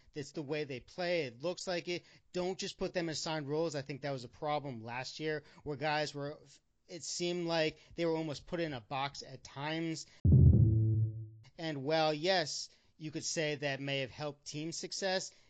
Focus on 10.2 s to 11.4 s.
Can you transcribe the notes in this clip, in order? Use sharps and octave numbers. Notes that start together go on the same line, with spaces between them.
F2
B2
F2
E2
A2